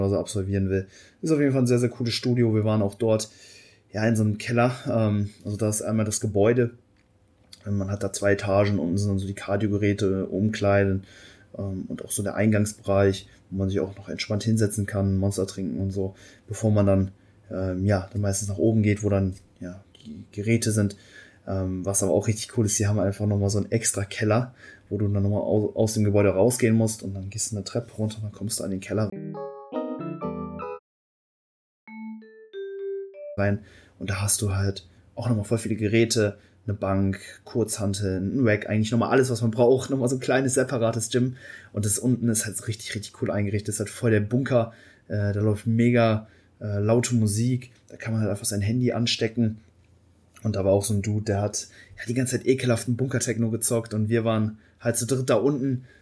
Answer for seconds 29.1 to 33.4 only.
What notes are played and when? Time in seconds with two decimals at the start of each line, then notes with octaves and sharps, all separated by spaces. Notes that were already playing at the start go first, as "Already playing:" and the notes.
29.12 D#3 G3
29.34 G#4 C#5
29.72 B3 C4 D#4 A#4 D#5
29.99 D3 F3 E4 E6
30.21 E2 G3 B3 A4 D5 D6
30.59 G#4 B4 D#6 E6
31.88 A3
32.22 A4
32.53 G4
32.79 G4
33.14 D5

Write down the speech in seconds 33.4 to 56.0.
rein und da hast du halt auch nochmal voll viele Geräte, eine Bank, Kurzhantel, ein Rack, eigentlich nochmal alles, was man braucht, nochmal so ein kleines separates Gym und das unten ist halt richtig, richtig cool eingerichtet, ist halt voll der Bunker, äh, da läuft mega äh, laute Musik, da kann man halt einfach sein Handy anstecken und da war auch so ein Dude, der hat ja, die ganze Zeit ekelhaften Bunker-Techno gezockt und wir waren halt zu dritt da unten